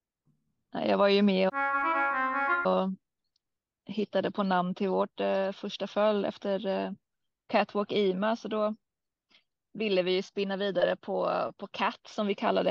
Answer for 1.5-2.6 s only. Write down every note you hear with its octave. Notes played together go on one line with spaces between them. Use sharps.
C#4
C#4
E4
C#4
C4
C#4
F4